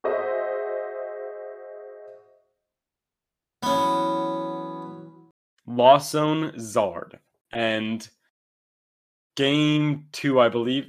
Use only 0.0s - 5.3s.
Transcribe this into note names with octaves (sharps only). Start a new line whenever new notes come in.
F#4 G#4 C5 D#5 E5
E3 F#3 B3 C#4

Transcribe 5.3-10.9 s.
Lost Zone Zard and game two, I believe.